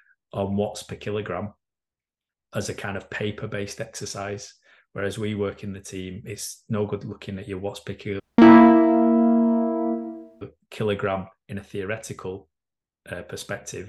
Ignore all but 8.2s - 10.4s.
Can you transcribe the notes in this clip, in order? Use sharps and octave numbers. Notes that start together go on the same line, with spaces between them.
A#3 E4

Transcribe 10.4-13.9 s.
kilogram in a theoretical uh, perspective.